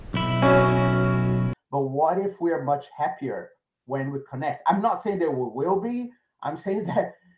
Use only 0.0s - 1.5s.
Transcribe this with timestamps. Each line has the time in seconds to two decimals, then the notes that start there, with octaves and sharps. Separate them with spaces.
0.14 B1 E4
0.42 C#4 F#4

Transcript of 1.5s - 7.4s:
But what if we're much happier when we connect? I'm not saying that we will be. I'm saying that